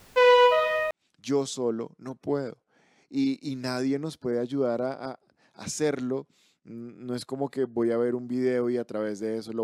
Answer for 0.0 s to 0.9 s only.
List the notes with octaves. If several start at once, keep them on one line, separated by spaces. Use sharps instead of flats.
B4
D#5